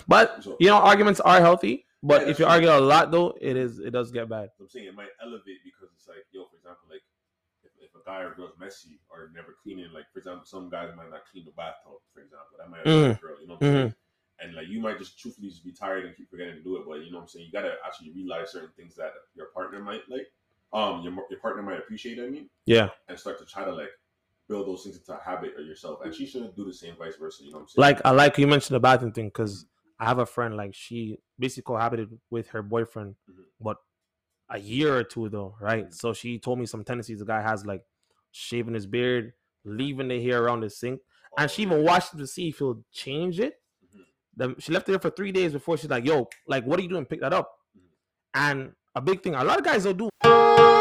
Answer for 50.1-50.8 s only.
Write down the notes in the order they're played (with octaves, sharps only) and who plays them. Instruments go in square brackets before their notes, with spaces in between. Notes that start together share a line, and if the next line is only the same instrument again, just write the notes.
[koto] A#3 [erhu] G#4
[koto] A#3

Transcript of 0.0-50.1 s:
But you know, arguments are healthy. But Yeah, if you true. argue a lot, though, it is it does get bad. I'm saying it might elevate because it's like, yo, for example, like if, if a guy or girl's messy or never cleaning, like for example, some guys might not clean the bathtub, for example. That might a girl, you know what I'm saying? And like you might just truthfully just be tired and keep forgetting to do it, but you know what I'm saying? You gotta actually realize certain things that your partner might like, um, your your partner might appreciate. I mean, Yeah, and start to try to like build those things into a habit of yourself. And she shouldn't do the same, vice versa. You know what I'm saying? like I like you mentioned the bathroom thing because I have a friend like she basically cohabited with her boyfriend, Mhm. but a year or two though, right? Mhm. So she told me some tendencies the guy has like shaving his beard, leaving the hair around the sink, and she even watched him to see if he'll change it. Mhm. Then she left it there for three days before she's like, "Yo, like, what are you doing? Pick that up." Mhm. And a big thing, a lot of guys don't do.